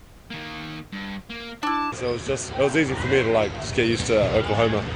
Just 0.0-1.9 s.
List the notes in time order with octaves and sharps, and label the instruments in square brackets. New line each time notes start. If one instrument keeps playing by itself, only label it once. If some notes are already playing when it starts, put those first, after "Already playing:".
[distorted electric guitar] D#3 A#3
G2
A#3
[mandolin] D4 E4 [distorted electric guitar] A5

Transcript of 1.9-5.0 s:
So it was just it was easy for me to like just get used to Oklahoma.